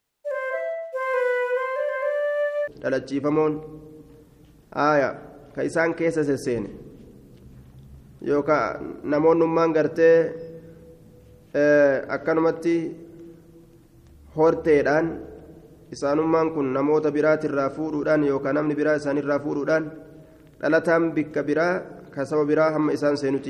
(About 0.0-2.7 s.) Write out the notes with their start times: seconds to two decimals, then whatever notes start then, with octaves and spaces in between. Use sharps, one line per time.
0.25 D5
0.31 C5
0.52 E5
0.93 C5
1.14 B4
1.55 C5
1.76 D5
1.89 C5
2.02 D5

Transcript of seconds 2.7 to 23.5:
dhalachiifamoon. Aya ka isaan keessa sesseene. Yookaan namoonnummaan gartee akkanumatti horteedhaan isaanummaan kun namoota biraatirraa fuudhuudhaan yookaan namni biraa isaanirraa fuudhuudhaan dhalataan bikka biraa ka saba biraa hamma isaan seenutti